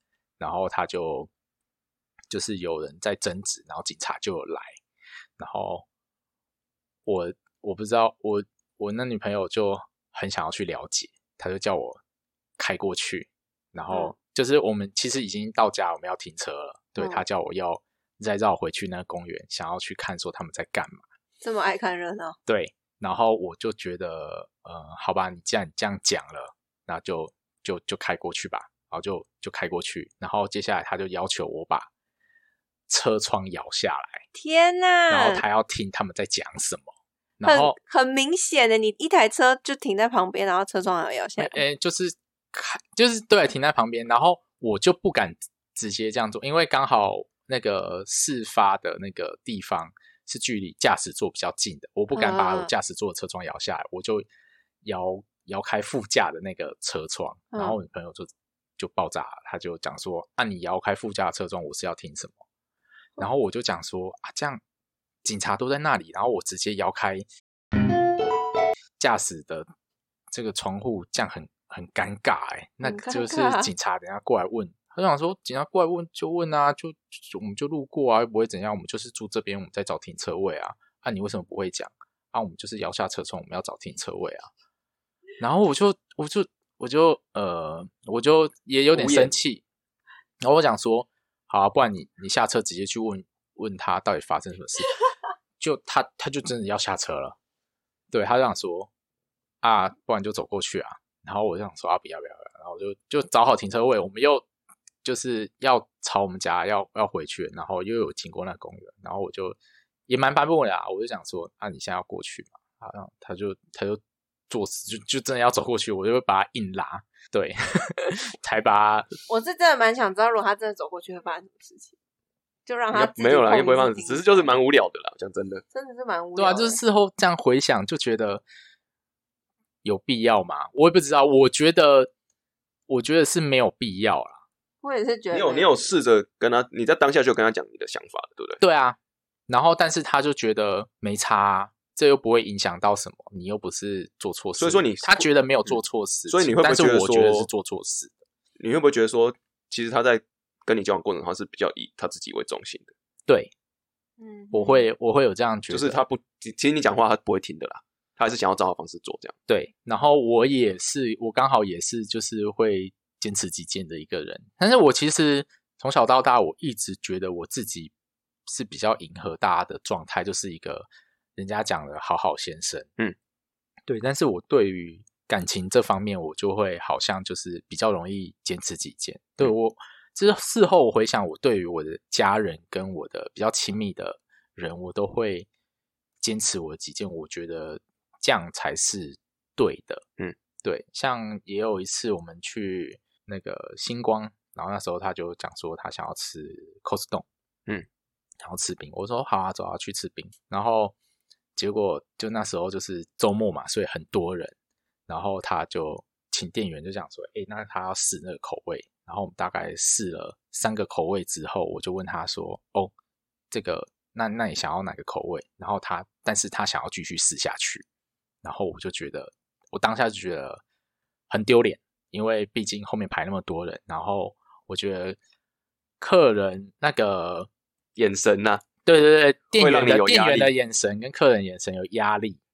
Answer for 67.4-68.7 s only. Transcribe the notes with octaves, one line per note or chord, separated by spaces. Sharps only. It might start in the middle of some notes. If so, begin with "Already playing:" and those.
G#2 C3
F4
A4 F#5
B5
A4 E5 F#5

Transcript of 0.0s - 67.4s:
然后他就就是有人在争执，然后警察就有来，然后我我不知道，我我那女朋友就很想要去了解，她就叫我开过去，然后就是我们其实已经到家，我们要停车了，对嗯她叫我要再绕回去那个公园，想要去看说他们在干嘛。这么爱看热闹，对，然后我就觉得，呃，好吧，你既然你这样讲了，那就就就开过去吧，然后就就开过去，然后接下来他就要求我把车窗摇下来，天哪！然后他要听他们在讲什么，然后很很明显的，你一台车就停在旁边，然后车窗要摇下来。诶，就是开，就是对，停在旁边，然后我就不敢直接这样做，因为刚好那个事发的那个地方是距离驾驶座比较近的，我不敢把我嗯驾驶座的车窗摇下来，我就摇摇开副驾的那个车窗，嗯然后我女朋友就就爆炸了，他就讲说：“啊，你摇开副驾的车窗，我是要听什么？”然后我就讲说：“啊，这样警察都在那里，然后我直接摇开